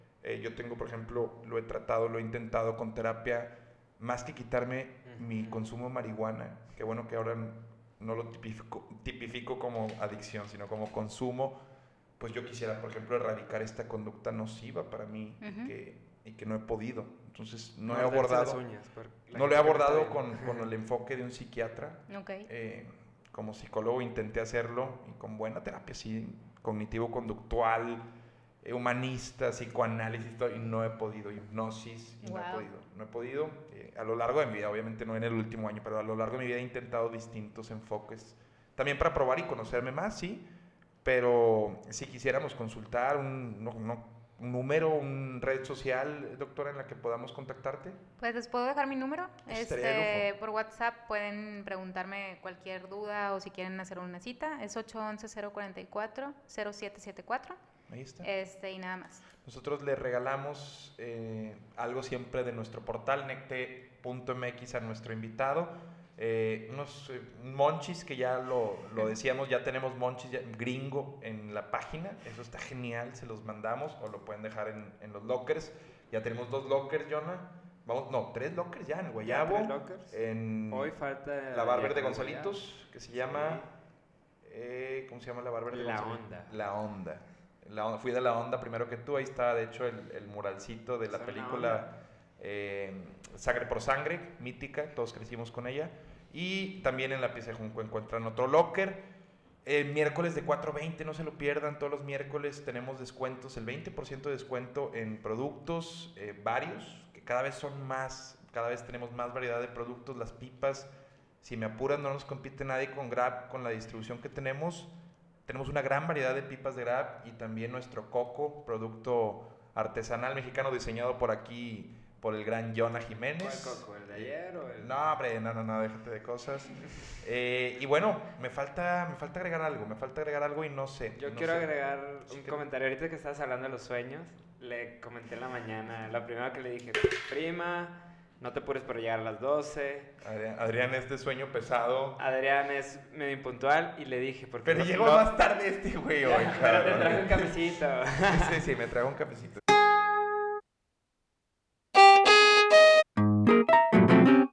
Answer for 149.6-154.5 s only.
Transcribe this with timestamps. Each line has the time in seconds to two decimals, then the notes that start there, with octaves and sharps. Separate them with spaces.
149.68 G#4
151.95 G4
152.26 G#4
152.71 D#5
153.17 G#2
153.47 A#3 G#4 A#4
153.69 E5 A#5
153.93 G2 A#2 F#3 A3
154.08 B2 F3 F#3 A3 C4
154.25 C4 C#4 G4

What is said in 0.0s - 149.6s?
Eh, yo tengo, por ejemplo, lo he tratado, lo he intentado con terapia. Más que quitarme mi consumo de marihuana, que bueno que ahora no lo tipifico, tipifico como adicción, sino como consumo, pues yo quisiera, por ejemplo, erradicar esta conducta nociva para mí y, que, y que no he podido. Entonces, no he abordado, uñas, no lo he abordado con, con el enfoque de un psiquiatra. Eh, como psicólogo intenté hacerlo y con buena terapia, sí, cognitivo-conductual, humanista, psicoanálisis, todo, y no he podido, hipnosis, y no he Wow. podido, no he podido. eh, a lo largo de mi vida, obviamente no en el último año, pero a lo largo de mi vida he intentado distintos enfoques, también para probar y conocerme más, sí, pero si quisiéramos consultar un, no- no- un número, un red social, doctora, en la que podamos contactarte. Pues les puedo dejar mi número. Este, por WhatsApp pueden preguntarme cualquier duda o si quieren hacer una cita. Es 811-044-0774. Ahí está. Este, y nada más. Nosotros le regalamos eh, algo siempre de nuestro portal necte.mx a nuestro invitado. Eh, unos eh, monchis que ya lo, lo decíamos, ya tenemos monchis ya- gringo en la página. Eso está genial, se los mandamos o lo pueden dejar en, en los lockers. Ya tenemos dos lockers, Jonah. Vamos, no, tres lockers ya en Guayabo. tres lockers. En Hoy falta... la Barber de Gonzalitos, que se llama. eh, ¿Cómo se llama la Barber de La Gonzalitos? Onda. La Onda. La Onda. Fui de La Onda primero que tú. Ahí está, de hecho, el, el muralcito de la película eh, Sangre por Sangre, mítica. Todos crecimos con ella. Y también en la pieza de Junco encuentran otro locker. El miércoles de 4.20, no se lo pierdan. Todos los miércoles tenemos descuentos, el 20% de descuento en productos eh, varios, que cada vez son más. Cada vez tenemos más variedad de productos. Las pipas, si me apuran, no nos compite nadie con Grab, con la distribución que tenemos. Tenemos una gran variedad de pipas de Grab y también nuestro coco, producto artesanal mexicano diseñado por aquí, por el gran Jonah ¿Cuál Jiménez. coco? ¿El de ayer o el...? No, hombre, no, no, no, déjate de cosas. Eh, y bueno, me falta, me falta agregar algo, me falta agregar algo y no sé. Yo no quiero sé. agregar un comentario. Ahorita que estabas hablando de los sueños, le comenté en la mañana, lo primero que le dije, prima, no te apures por llegar a las 12. Adrián, Adrián es de sueño pesado. Adrián es medio impuntual y le dije, porque Pero lo- llegó lo- más tarde este güey hoy, Pero te traje un cafecito. Sí, sí, me trajo un cafecito.